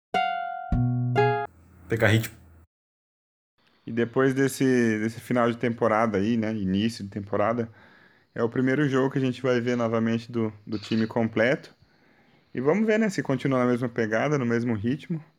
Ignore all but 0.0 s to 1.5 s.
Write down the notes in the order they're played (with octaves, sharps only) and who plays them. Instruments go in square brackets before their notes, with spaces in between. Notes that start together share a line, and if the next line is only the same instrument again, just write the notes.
[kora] F5 F#5
[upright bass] B2
[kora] G#4 F5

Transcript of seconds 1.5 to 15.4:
Pegar ritmo. E depois desse, desse final de temporada aí, né? Início de temporada, é o primeiro jogo que a gente vai ver novamente do, do time completo. E vamos ver, né? Se continua na mesma pegada, no mesmo ritmo.